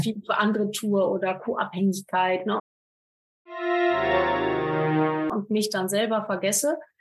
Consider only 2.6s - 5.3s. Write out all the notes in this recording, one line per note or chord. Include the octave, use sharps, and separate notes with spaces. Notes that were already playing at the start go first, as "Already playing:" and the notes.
F4 E5 A#6
D#2 C3 F#3 C#5 A#5 A6
D#3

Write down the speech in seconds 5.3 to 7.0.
und mich dann selber vergesse